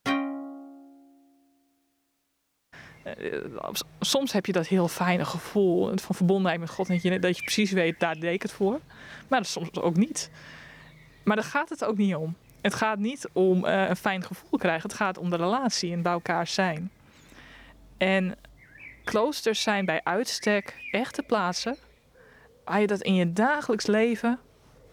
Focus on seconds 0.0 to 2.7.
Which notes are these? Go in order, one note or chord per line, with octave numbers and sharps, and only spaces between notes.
C#4 F4 D#5 G5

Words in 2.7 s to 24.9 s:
eh, soms heb je dat heel fijne gevoel van verbondenheid met God. Dat je, dat je precies weet, daar deed ik het voor. Maar dat soms ook niet. Maar daar gaat het ook niet om. Het gaat niet om eh, een fijn gevoel krijgen. Het gaat om de relatie en bij elkaar zijn. En kloosters zijn bij uitstek echte plaatsen waar je dat in je dagelijks leven